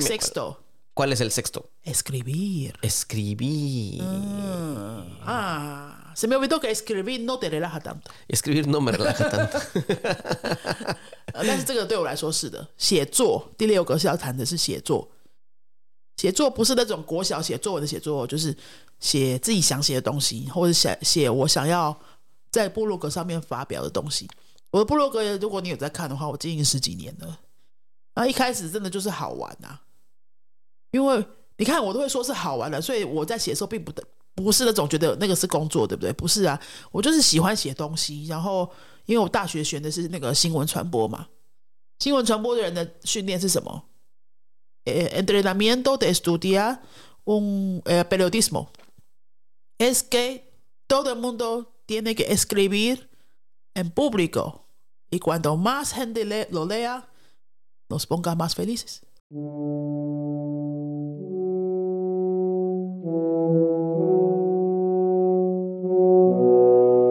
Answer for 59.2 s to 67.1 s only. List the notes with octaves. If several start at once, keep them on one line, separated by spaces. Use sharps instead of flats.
D3
F#3
E3
E3
F#3
F#3
B2